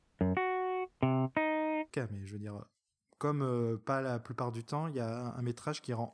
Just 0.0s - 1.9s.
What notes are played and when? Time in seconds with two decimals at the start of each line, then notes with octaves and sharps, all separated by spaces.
0.21 F#2
0.37 F#4
1.03 C3
1.37 D#4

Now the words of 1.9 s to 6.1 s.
cas, mais je veux dire, comme pas la plupart du temps, il y a un, métrage qui